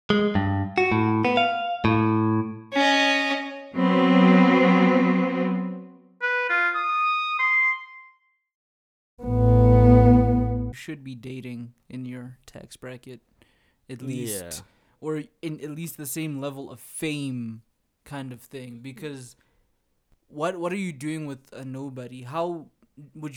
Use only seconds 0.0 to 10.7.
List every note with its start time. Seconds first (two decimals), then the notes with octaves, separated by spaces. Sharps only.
0.10 G#3
0.35 G2
0.78 F#4
0.92 A2
1.25 B3
1.37 F5
1.85 A2
2.73 C#4 D#5
3.75 F#3 B3 C4
6.22 B4
6.50 F4
6.75 D#6
7.39 C6
9.23 A1 B3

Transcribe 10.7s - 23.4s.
should be dating in your tax bracket, at least, Yeah. or in at least the same level of fame, kind of thing. Because what what are you doing with a nobody? How would